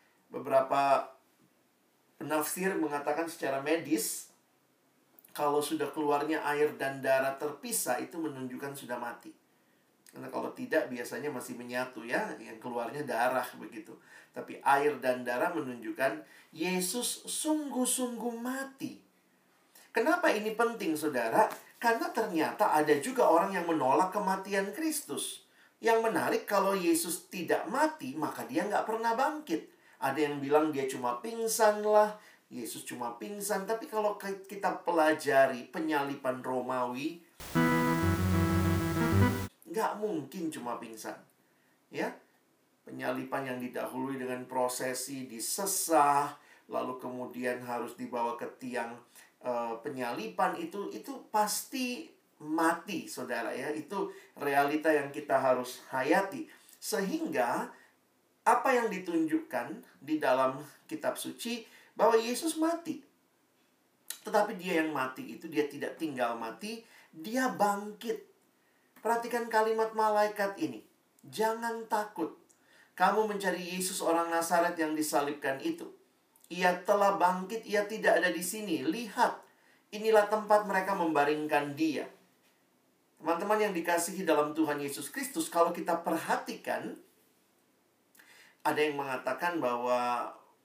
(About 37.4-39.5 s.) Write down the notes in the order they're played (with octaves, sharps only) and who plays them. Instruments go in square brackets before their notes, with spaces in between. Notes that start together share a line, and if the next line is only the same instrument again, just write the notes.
[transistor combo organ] E3 B3
E3
E3
F#2
F#2
E3
F#2
E3
E3
E3 A#3
G2
B3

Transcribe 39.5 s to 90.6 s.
nggak mungkin cuma pingsan. Ya, penyalipan yang didahului dengan prosesi disesah, lalu kemudian harus dibawa ke tiang uh, penyalipan itu itu pasti mati, saudara ya. Itu realita yang kita harus hayati. Sehingga apa yang ditunjukkan di dalam kitab suci bahwa Yesus mati. Tetapi dia yang mati itu dia tidak tinggal mati, dia bangkit. Perhatikan kalimat malaikat ini. Jangan takut. Kamu mencari Yesus orang Nazaret yang disalibkan itu. Ia telah bangkit, ia tidak ada di sini. Lihat, inilah tempat mereka membaringkan dia. Teman-teman yang dikasihi dalam Tuhan Yesus Kristus, kalau kita perhatikan, ada yang mengatakan bahwa